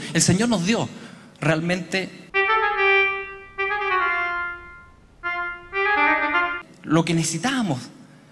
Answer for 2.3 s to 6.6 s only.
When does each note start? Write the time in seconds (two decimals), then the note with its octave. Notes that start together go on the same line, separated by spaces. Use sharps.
2.35 G4
2.49 A4
2.62 G#4
2.77 G4
3.59 G4
3.70 G#4
3.81 G4
3.90 F#4
4.01 F4
5.24 F4
5.74 G4
5.86 G#4
5.97 D4
6.07 D#4
6.21 D4
6.34 F4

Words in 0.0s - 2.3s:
El Señor nos dio realmente